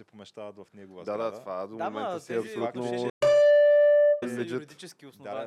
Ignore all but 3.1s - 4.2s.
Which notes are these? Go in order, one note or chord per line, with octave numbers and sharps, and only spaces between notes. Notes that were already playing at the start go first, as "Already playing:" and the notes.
D5